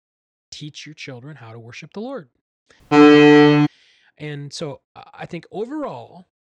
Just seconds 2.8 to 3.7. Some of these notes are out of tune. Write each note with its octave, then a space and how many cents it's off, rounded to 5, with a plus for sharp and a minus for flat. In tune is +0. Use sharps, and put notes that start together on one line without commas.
D3 +15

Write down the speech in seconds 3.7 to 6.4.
And so I think overall,